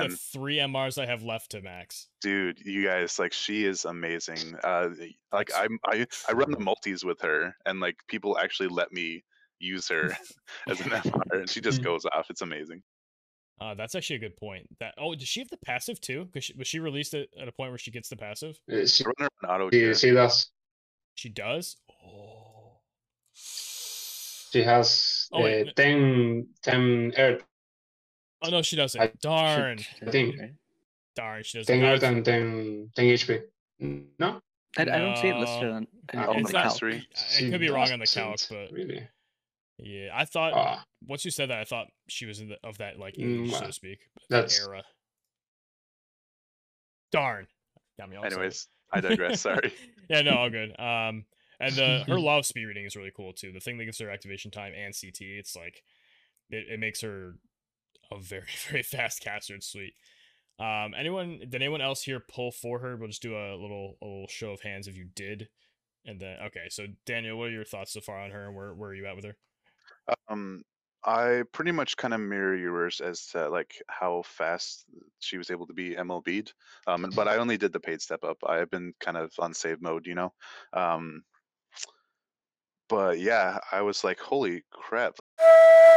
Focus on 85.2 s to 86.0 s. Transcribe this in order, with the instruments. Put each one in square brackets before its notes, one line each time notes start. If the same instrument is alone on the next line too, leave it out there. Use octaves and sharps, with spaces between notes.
[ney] E5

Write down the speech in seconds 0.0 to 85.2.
of the three MRs I have left to max. Dude, you guys like she is amazing. Uh, like I'm I I run the multis with her, and like people actually let me use her as an MR, and she just goes off. It's amazing. Uh, that's actually a good point. That oh, does she have the passive too? Because she, was she released at, at a point where she gets the passive? Uh, she, auto she, she does. She does. Oh. She has oh, uh, 10, 10 earth Oh no, she doesn't. I, Darn. She, I think. Darn, she doesn't. 10 earth and 10, 10 HP. No. I, no. I don't see it listed on, uh, on the calc. It could be wrong on the calc, but really. Yeah, I thought uh, once you said that, I thought she was in the, of that like age, mm, so to speak, that era. Darn, got me all. Anyways, I digress. Sorry. yeah, no, all good. Um, and the her love speed reading is really cool too. The thing that gives her activation time and CT, it's like it, it makes her a very very fast caster. It's sweet. Um, anyone did anyone else here pull for her? We'll just do a little a little show of hands if you did. And then okay, so Daniel, what are your thoughts so far on her and where where are you at with her? Um, I pretty much kind of mirror yours as to like how fast she was able to be MLB'd. Um, but I only did the paid step up. I've been kind of on save mode, you know. Um, but yeah, I was like, holy crap!